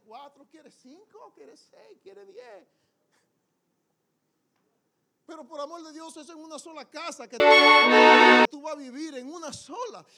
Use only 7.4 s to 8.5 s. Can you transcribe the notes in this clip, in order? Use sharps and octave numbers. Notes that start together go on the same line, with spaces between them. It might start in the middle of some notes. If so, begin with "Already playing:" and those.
Already playing: D4 F#4 A4
C#6
B3 D#4 F#4 A4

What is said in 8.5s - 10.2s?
tú vas a vivir, en una sola.